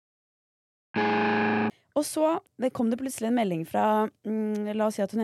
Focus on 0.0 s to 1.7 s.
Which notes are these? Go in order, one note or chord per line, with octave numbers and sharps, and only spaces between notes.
A2 G#4